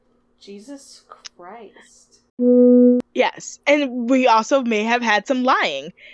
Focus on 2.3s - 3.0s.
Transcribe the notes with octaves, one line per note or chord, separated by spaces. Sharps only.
B3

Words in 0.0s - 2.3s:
Jesus Christ.